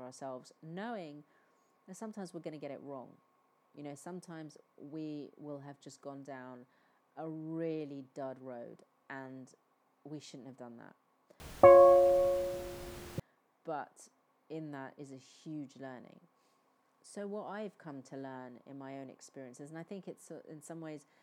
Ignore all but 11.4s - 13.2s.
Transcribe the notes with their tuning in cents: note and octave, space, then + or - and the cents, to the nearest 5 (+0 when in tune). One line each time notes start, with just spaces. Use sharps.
F4 +15 C#5 -10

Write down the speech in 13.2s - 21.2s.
But in that is a huge learning. So, what I've come to learn in my own experiences, and I think it's uh, in some ways